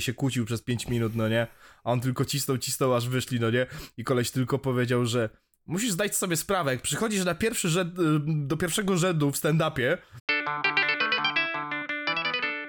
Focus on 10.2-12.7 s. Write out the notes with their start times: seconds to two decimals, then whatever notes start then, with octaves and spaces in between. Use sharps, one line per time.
10.29 D4 A4
10.47 D3
10.64 D3 G4
10.77 G4
10.83 D4
10.89 A4
11.00 A3 B4
11.12 B4
11.18 D3
11.25 G5
11.36 E4 E5
11.54 D3
11.71 D4
11.89 D4
12.07 E3 D5
12.17 E5
12.25 B3 D5
12.34 B4
12.43 D4 A4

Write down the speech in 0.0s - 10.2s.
i się kłócił przez 5 minut, no nie, a on tylko cisnął, cisnął, aż wyszli, no nie, i koleś tylko powiedział, że musisz zdać sobie sprawę, jak przychodzisz na pierwszy rzęd, e, do pierwszego rzędu w stand-upie,